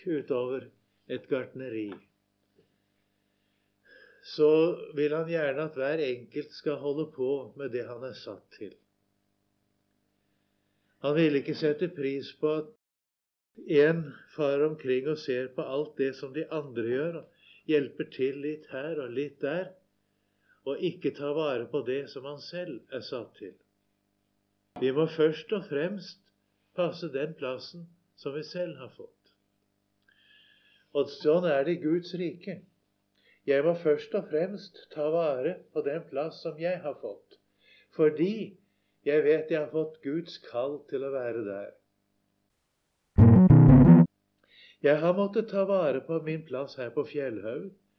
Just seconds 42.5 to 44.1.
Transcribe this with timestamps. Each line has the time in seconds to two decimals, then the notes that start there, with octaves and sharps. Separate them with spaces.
43.18 G2 A#2 A#3
43.35 F#3
43.50 B2 D#3
43.68 G#1 C#3 B3 C4
43.84 E3 F3 B3